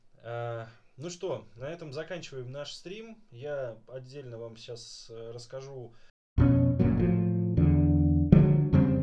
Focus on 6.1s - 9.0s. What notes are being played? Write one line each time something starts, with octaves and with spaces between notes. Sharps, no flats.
F2 B2 C#4
F#1 F#2 A#2 F#3
A2 F3
E2 D3
D3 F3 F#3 G#3
F2 C#3 G3 C4